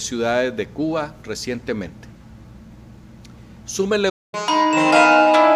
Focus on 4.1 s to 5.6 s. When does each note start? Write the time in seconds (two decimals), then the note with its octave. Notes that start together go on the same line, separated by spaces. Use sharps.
4.34 G#3
4.48 D#4 B5
4.73 D#3 C4 E7
4.92 B3 C4 D#4 F5 G#5
5.34 D4 E4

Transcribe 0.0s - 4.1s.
ciudades de Cuba recientemente. Súmele